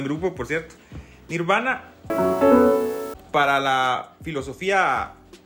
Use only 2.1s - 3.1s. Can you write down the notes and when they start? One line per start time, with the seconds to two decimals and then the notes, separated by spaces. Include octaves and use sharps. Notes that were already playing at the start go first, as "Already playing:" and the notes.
Already playing: C#4 E4
2.18 F#3
2.41 C#4 A4
2.51 B3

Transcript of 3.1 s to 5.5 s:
para la filosofía